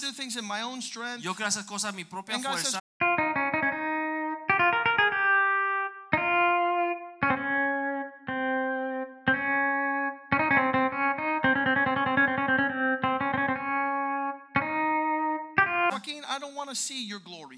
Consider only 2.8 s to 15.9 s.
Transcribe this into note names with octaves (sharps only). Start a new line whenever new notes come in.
F4
D#4
C#4
D#4
C#4
D#4
G4
F4
A#4
A#4
G#4
G4
D#4
F4
C#4
C4
C#4
C4
C4
C#4
C#4
D#4
C#4
C4
C4
C#4
D#4
C4
C#4
C4
C#4
C4
C#4
C4
C#4
C4
C#4
C4
C#4
C4
C4
C#4
C4
C#4
C4
C#4
C#4
D#4
G4
F4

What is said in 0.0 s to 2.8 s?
do things in my own strength. yo quiero hacer cosas a mi propia And God says, fuerza.